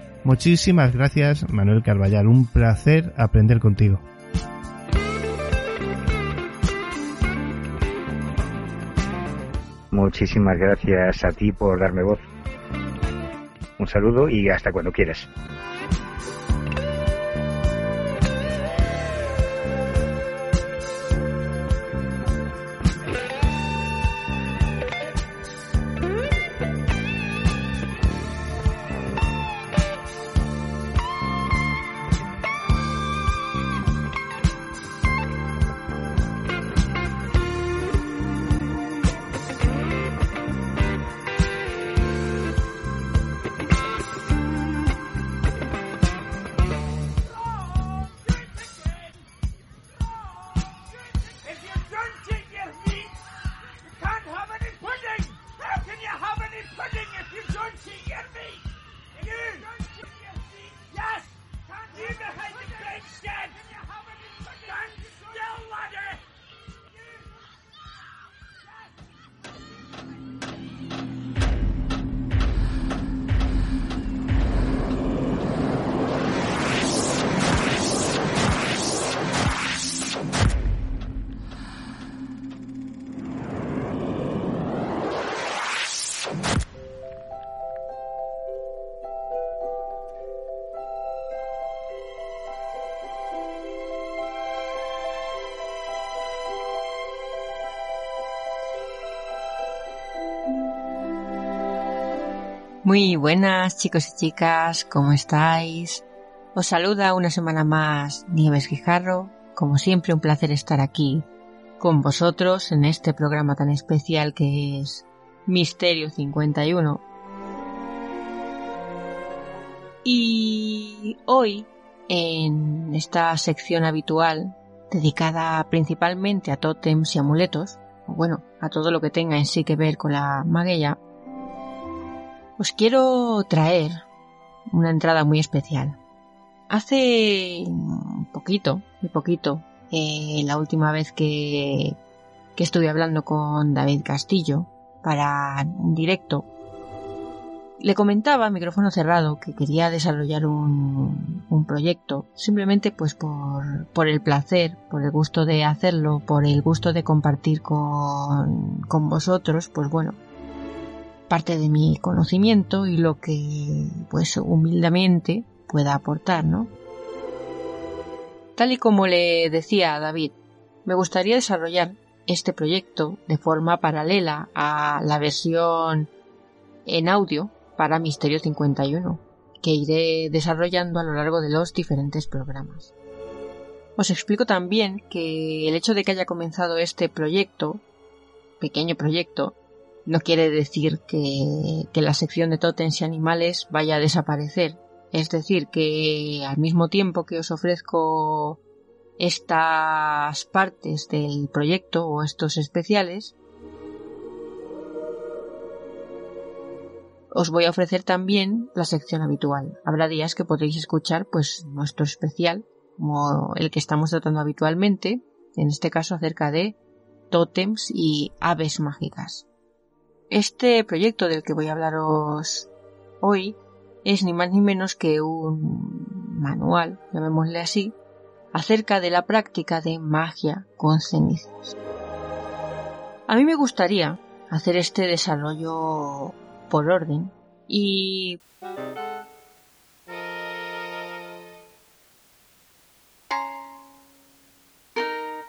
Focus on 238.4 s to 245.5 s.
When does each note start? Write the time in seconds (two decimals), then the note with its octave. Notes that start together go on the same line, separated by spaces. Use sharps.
238.63 G3 F#4
238.76 C3 D#4 G#4 D5
238.96 G#3 A4 F#5
240.09 F3 A4 A#4 D#5
243.31 C#4 A#5 C6
244.96 D#4 A4 A#4